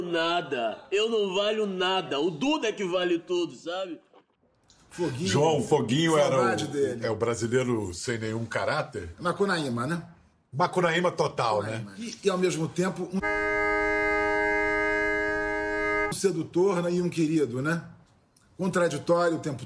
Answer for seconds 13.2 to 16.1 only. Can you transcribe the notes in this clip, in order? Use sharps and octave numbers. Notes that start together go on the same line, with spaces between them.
D#4 G#4